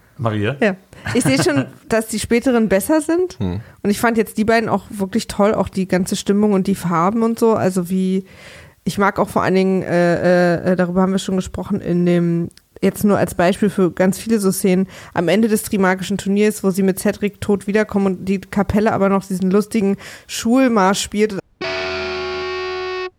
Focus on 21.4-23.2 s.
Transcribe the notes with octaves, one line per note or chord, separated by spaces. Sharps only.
F#4 E5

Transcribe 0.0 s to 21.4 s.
Maria? Ja. Ich sehe schon, dass die späteren besser sind. Hm. Und ich fand jetzt die beiden auch wirklich toll, auch die ganze Stimmung und die Farben und so. Also wie, ich mag auch vor allen Dingen, äh, äh, darüber haben wir schon gesprochen, in dem, jetzt nur als Beispiel für ganz viele so Szenen, am Ende des Trimagischen Turniers, wo sie mit Cedric tot wiederkommen und die Kapelle aber noch diesen lustigen Schulmarsch spielt und